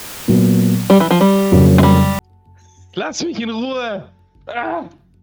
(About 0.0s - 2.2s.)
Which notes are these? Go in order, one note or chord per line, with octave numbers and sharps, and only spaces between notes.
A#2 F#3 B3
G3
E3
F3
G3
F2 C#3 F#3 A#3
G#3
G3